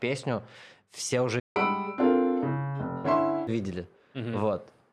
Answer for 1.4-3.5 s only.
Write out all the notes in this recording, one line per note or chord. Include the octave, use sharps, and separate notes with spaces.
G3 G#3 F#5 B5 E6 D7
C4 D4 F4 A4 A#4
C#3
F1
D3 C#4 E4 E5 C6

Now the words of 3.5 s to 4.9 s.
видели. Угу. Вот.